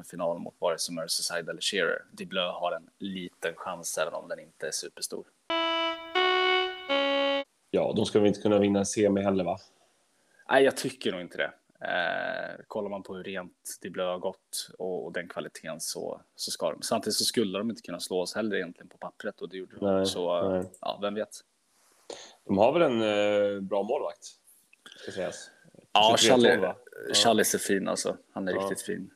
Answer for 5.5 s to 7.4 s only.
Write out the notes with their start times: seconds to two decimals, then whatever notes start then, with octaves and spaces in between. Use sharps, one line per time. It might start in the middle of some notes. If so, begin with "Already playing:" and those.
Already playing: E4
6.15 F#4
6.89 C#4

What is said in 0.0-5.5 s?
final mot vare sig Merseyside eller Shearer. Diblö har en liten chans även om den inte är superstor.